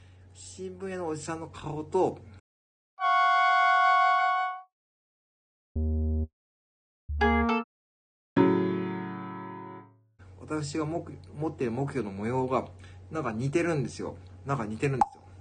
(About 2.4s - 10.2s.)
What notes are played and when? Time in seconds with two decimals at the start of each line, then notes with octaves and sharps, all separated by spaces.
3.01 F5 F#5 C#6
5.76 D#2
7.09 D2
7.21 A#3 G#4
7.49 A4
8.36 A2 C#3 F#3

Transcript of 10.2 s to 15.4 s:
私が持ってる目標の模様が、なんか似てるんですよ。なんか似てるんですよ。